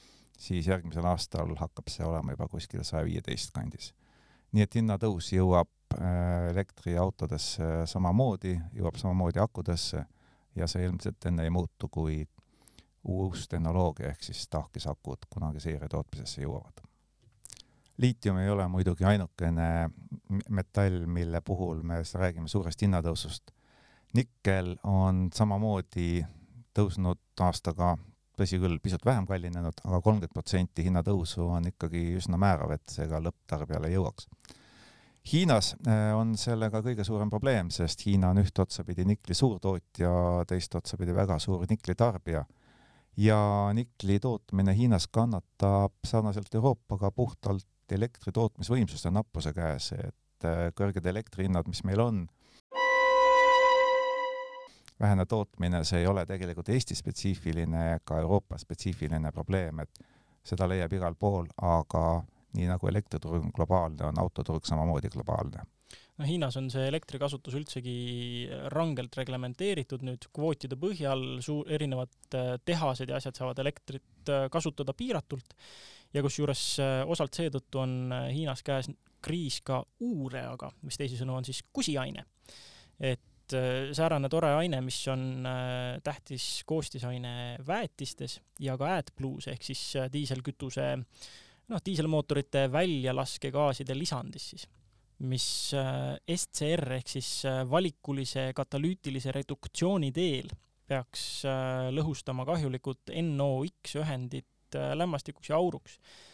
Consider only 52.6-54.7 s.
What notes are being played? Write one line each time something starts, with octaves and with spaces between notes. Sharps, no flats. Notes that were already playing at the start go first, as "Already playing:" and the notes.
C5 B5